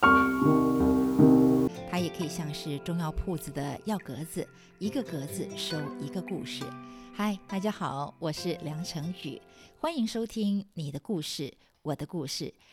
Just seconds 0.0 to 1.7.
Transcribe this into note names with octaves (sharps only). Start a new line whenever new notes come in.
C2 C#6 F6
C3 D#3
C2
C3 D#3